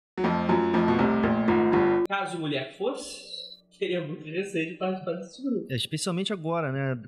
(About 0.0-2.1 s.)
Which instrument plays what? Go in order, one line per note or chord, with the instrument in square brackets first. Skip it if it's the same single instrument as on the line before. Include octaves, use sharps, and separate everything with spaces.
[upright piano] F#3
[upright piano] F2 F3 [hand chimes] A3
[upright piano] F#2 F#3 [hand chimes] F4
[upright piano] F2 F3 [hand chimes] A3
[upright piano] B2
[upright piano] C2 C3 [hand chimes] A3
[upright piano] A#1 A#2 [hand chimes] A3
[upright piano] G#1 G#2 [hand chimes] F4
[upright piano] G1 G2 [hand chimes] F4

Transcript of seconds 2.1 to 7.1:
Caso mulher fosse, teria muito receio de participar desse grupo. É, Especialmente agora, né?